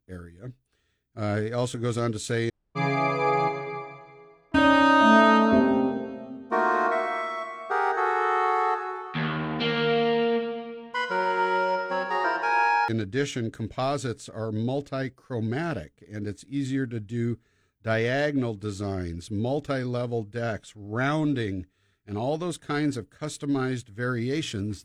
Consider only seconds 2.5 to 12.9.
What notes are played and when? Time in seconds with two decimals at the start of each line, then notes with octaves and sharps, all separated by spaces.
2.75 C#3 E3 G#4 D6 C7 D7
4.54 C#4 D#4 D5
5.01 A3 E5
5.52 A#3 C4 G4
6.51 A3 A#3 D#4 F4 F#4 A#4
6.91 E5 C#6
7.70 G4 G#4 A#4 F#5
7.96 F#4 G#4 A4
9.15 D#2
9.60 A#3
10.94 B4 B5 C6
11.10 F#3 A#4
11.91 F#3 C4 C#5
12.10 F#4 G#4 A#5
12.24 E4 F4 A#4 C5
12.42 A#4 G#5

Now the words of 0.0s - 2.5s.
area. Uh, he also goes on to say,